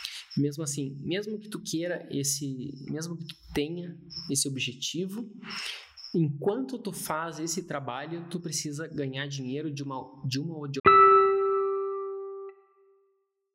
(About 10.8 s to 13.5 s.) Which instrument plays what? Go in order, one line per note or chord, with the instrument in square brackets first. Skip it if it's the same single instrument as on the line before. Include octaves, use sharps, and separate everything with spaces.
[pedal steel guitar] G4 E6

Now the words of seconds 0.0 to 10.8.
Mesmo assim, mesmo que tu queira esse, mesmo que tu tenha esse objetivo, enquanto tu faz esse trabalho, tu precisa ganhar dinheiro de uma, de uma ou de